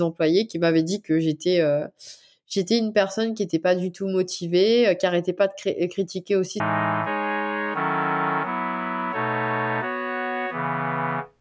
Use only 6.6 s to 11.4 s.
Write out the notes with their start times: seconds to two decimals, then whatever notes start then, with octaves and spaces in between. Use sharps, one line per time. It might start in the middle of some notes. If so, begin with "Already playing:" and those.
Already playing: A2 E3 G#3 D#4
7.04 G#3 D#4 G#4 C#5
7.73 D#3 F#3 C#4 E4 A4
8.42 F#3 B3 E4
9.12 B2 A3 D#4 A4 C#5
9.81 B3 F#4 C#5
10.50 C#3 E3 B3